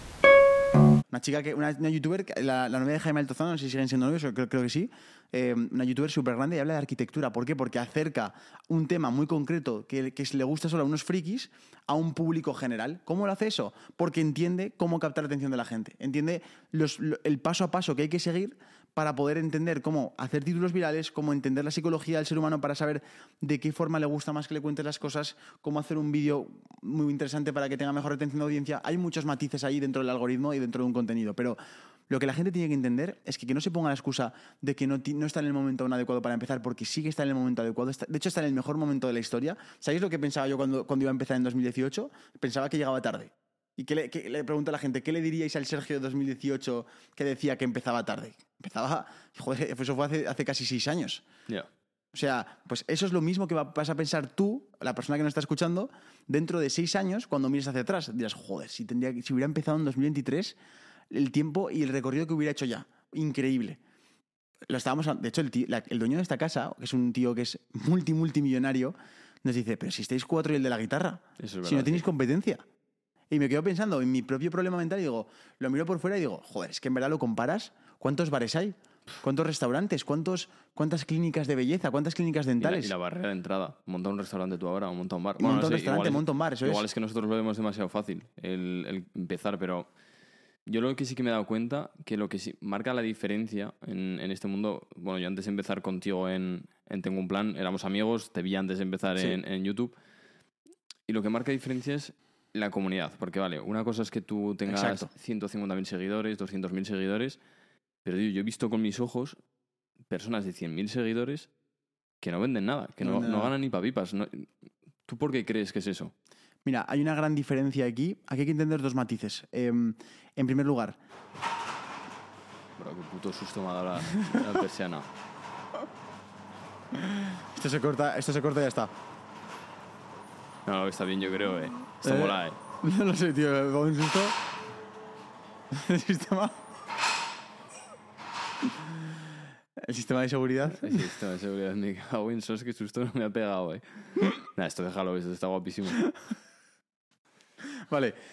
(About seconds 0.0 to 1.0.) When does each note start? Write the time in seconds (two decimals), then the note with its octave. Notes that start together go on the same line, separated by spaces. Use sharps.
0.24 C#5
0.74 D2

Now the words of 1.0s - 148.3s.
Una chica que, una, una youtuber, la, la novia de Jaime Altozano, no sé si siguen siendo novios, creo, creo que sí. Eh, una youtuber súper grande y habla de arquitectura. ¿Por qué? Porque acerca un tema muy concreto que, que le gusta solo a unos frikis a un público general. ¿Cómo lo hace eso? Porque entiende cómo captar la atención de la gente. Entiende el paso a paso que hay que seguir para poder entender cómo hacer títulos virales, cómo entender la psicología del ser humano para saber de qué forma le gusta más que le cuentes las cosas, cómo hacer un vídeo muy interesante para que tenga mejor retención de audiencia. Hay muchos matices ahí dentro del algoritmo y dentro de un contenido, pero lo que la gente tiene que entender es que, que no se ponga la excusa de que no, no está en el momento adecuado para empezar, porque sí que está en el momento adecuado. Está- de hecho, está en el mejor momento de la historia. ¿Sabéis lo que pensaba yo cuando, cuando iba a empezar en 2018? Pensaba que llegaba tarde. ¿Y qué le, qué- le pregunto a la gente? ¿Qué le diríais al Sergio de 2018 que decía que empezaba tarde? Empezaba, joder, eso fue hace, hace casi seis años. Ya. O sea, pues eso es lo mismo que va- vas a pensar tú, la persona que nos está escuchando, dentro de seis años, cuando mires hacia atrás. Dirás, joder, si, tendría, que- si hubiera empezado en 2023, el tiempo y el recorrido que hubiera hecho ya. Increíble. Lo estábamos, de hecho, el, tío- la- el dueño de esta casa, que es un tío que es multi, multimillonario, nos dice, pero si estáis cuatro y el de la guitarra, es si no tenéis competencia. Y me quedo pensando en mi propio problema mental y digo, lo miro por fuera y digo, joder, es que en verdad lo comparas. ¿Cuántos bares hay? ¿Cuántos restaurantes? ¿Cuántos, ¿Cuántas clínicas de belleza? ¿Cuántas clínicas Y la, dentales? y la barrera de entrada. Monta un restaurante tú ahora monta un bar. Y monta un sí, restaurante, igual es- monta un bar, eso Igual es. es que nosotros lo vemos demasiado fácil el, el empezar, pero yo lo que sí que me he dado cuenta que lo que sí marca la diferencia en, en este mundo, bueno, yo antes de empezar contigo en, en Tengo un Plan, éramos amigos, te vi antes de empezar Sí. en, en YouTube, y lo que marca diferencia es la comunidad, porque vale, una cosa es que tú tengas Exacto. 150.000 seguidores, 200.000 seguidores, pero yo he visto con mis ojos personas de 100.000 seguidores que no venden nada, que No no, no ganan ni papipas. No- ¿Tú por qué crees que es eso? Mira, hay una gran diferencia aquí. Aquí hay que entender dos matices. Em, en primer lugar, Bro, qué puto susto me ha dado la, la persiana. esto se corta, esto se corta y ya está. No, está bien, yo creo, eh. Está Eh, mola, eh. No lo sé, tío, me un susto. El sistema. El sistema de seguridad. Sí, esto de seguridad me cago en sos, qué susto no me ha pegado, eh. Nah, esto déjalo, esto está guapísimo. Vale,